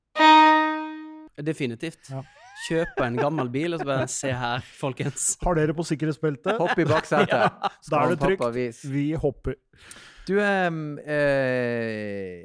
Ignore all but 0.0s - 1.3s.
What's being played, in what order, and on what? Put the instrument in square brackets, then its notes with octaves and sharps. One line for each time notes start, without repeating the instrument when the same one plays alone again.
[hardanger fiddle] D#4